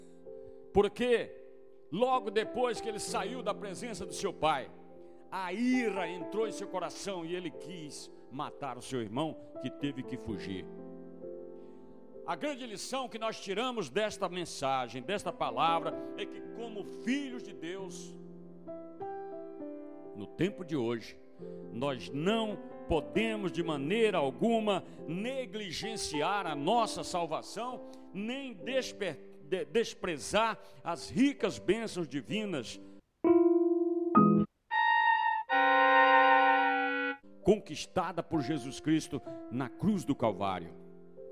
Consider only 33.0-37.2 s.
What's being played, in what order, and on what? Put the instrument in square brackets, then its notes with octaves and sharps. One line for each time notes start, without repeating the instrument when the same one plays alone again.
[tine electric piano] E4 F4
[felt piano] E3 G#3 D#6
[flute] A5 [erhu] A#5
[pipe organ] C#4 B4 [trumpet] C5 [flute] G5 [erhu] A#5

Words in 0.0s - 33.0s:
porque logo depois que ele saiu da presença do seu pai, a ira entrou em seu coração e ele quis matar o seu irmão que teve que fugir. A grande lição que nós tiramos desta mensagem, desta palavra, é que, como filhos de Deus, no tempo de hoje, nós não podemos de maneira alguma negligenciar a nossa salvação, nem desprezar as ricas bênçãos divinas